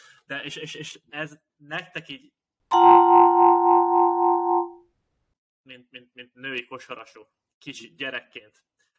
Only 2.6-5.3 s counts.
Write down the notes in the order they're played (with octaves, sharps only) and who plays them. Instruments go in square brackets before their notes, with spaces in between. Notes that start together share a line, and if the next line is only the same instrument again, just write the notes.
[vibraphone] F4 F#5 G5 A5 A#5 C6